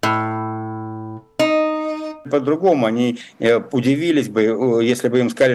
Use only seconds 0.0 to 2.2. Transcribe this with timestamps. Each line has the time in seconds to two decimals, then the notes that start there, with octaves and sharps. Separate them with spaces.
0.03 A2
1.39 D#4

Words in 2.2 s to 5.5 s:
по-другому, они э, удивились бы, если бы им сказали,